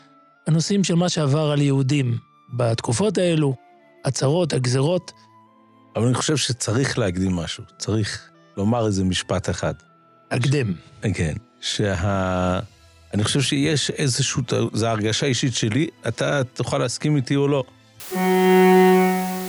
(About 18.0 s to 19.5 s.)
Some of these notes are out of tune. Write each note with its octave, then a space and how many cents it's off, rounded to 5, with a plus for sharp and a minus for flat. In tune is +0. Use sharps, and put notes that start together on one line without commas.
F#3 +0 F#4 +0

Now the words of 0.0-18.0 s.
הנושאים של מה שעבר על יהודים בתקופות האלו, הצהרות, הגזרות. אבל אני חושב שצריך להקדים משהו, צריך לומר איזה משפט אחד. הקדם. כן, שה... אני חושב שיש איזשהו, זו הרגשה אישית שלי, אתה תוכל להסכים איתי או לא.